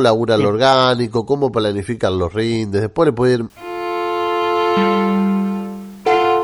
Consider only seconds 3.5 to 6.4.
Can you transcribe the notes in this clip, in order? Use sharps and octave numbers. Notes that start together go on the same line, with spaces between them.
F4 A4
G3
F4 A4 F#5